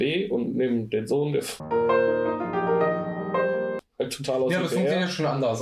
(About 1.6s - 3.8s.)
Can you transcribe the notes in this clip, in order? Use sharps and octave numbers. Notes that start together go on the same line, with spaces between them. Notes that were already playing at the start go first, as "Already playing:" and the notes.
Already playing: D#2
A#2 A#4
A#2 C5
D#4 A#4
A#2 D#4
A#1 F4
G4
A#1 A#4
D#3 D#5
F2
G3
G3 C5
A#3